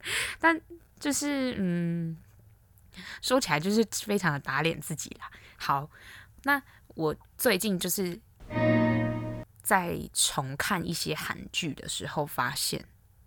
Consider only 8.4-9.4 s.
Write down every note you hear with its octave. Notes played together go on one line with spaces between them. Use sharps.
A#2 F#3 B3 D#4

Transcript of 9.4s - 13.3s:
在重看一些韩剧的时候，发现